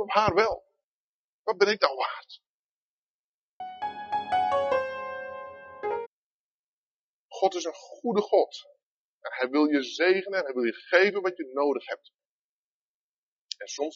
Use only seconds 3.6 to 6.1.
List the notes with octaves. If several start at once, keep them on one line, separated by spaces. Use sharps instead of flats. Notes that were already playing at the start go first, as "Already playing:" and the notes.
Already playing: F#5
G#5
G#5
F#5
C#5
C5
G#4
A#4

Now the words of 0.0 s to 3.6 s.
of haar wel. Wat ben ik dan waard?